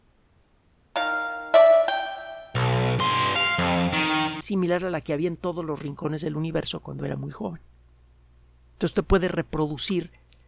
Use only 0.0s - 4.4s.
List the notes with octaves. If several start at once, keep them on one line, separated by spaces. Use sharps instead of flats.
D#3 F5
D5 E5
G5
B1
G2 C6
F5
F2
D#3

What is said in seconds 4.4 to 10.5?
similar a la que había en todos los rincones del universo cuando era muy joven. Entonces usted puede reproducir